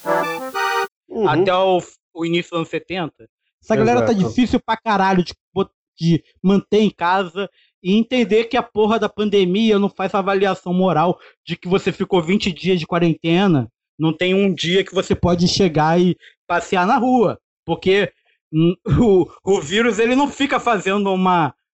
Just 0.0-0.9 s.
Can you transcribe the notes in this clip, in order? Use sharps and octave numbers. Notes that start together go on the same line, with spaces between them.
E3 F#3 G3 D4 E4
E3 A5 D6
C4
G4 A#4 D#6 F#6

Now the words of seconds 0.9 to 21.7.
Uhum. até o, o início dos anos 70. Essa galera tá Exato. difícil pra caralho de, de manter em casa e entender que a porra da pandemia não faz avaliação moral de que você ficou 20 dias de quarentena. Não tem um dia que você pode chegar e passear na rua. Porque o, o vírus ele não fica fazendo uma,